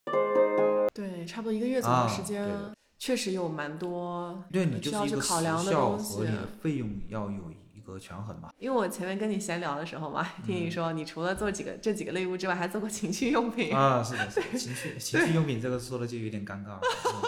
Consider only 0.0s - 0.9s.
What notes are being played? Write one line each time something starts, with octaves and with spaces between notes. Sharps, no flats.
D5
G#3 C5
D#4 C5
G#3 G#5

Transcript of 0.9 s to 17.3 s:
对，差不多一个月左右的时啊间，对确实有蛮多对你就需要去是一个时考量的效东西和你的费用要有一个权衡嘛。因为我前面跟你闲聊的时候嘛，听你说你除了做几个这几个类目之外，还做过情趣用品。啊，是的，是的，情趣情趣用品这个说的就有点尴尬